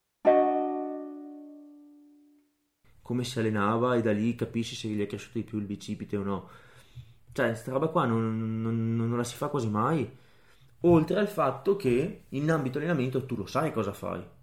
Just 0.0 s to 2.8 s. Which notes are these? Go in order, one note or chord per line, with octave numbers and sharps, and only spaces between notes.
D4 F#4 D#5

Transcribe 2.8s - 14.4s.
come si allenava e da lì capisci se gli è cresciuto di più il bicipite o no. Cioè, questa roba qua non, non, non, la si fa quasi mai. Oltre al fatto che in ambito allenamento tu lo sai cosa fai,